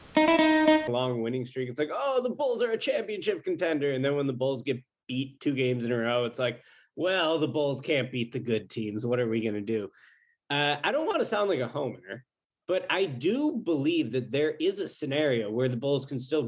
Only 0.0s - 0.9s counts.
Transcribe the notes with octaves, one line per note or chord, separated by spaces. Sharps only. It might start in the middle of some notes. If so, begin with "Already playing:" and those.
D#4
E4
D#4
D#4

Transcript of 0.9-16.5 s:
long winning streak, it's like, oh, the Bulls are a championship contender, and then when the Bulls get beat two games in a row, it's like, well, the Bulls can't beat the good teams. What are we going to do? Uh, I don't want to sound like a homer, but I do believe that there is a scenario where the Bulls can still